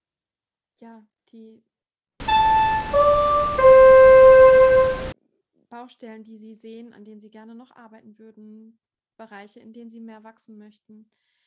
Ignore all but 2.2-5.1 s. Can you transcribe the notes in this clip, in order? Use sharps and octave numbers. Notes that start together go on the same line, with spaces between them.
A5
D5
C5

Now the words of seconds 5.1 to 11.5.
Baustellen, die Sie sehen, an denen Sie gerne noch arbeiten würden, Bereiche, in denen Sie mehr wachsen möchten.